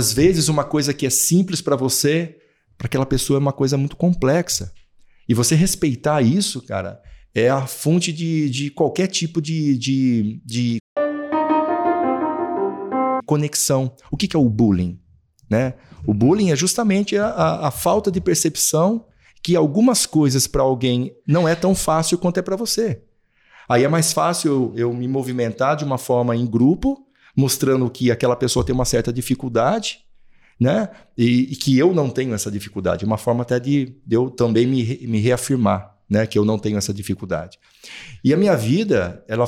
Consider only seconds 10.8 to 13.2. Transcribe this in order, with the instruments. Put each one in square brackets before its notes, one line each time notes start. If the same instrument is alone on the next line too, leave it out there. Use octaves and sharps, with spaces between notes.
[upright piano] D4
D#4
D#4
F4
F4
C4
D#4
F4
G3
C4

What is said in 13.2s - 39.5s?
conexão. O que, que é o bullying? Né? O bullying é justamente a, a, a falta de percepção que algumas coisas para alguém não é tão fácil quanto é para você. Aí é mais fácil eu, eu me movimentar de uma forma em grupo, mostrando que aquela pessoa tem uma certa dificuldade, né? E, e que eu não tenho essa dificuldade. Uma forma até de, de eu também me, me reafirmar, né? Que eu não tenho essa dificuldade. E a minha vida, ela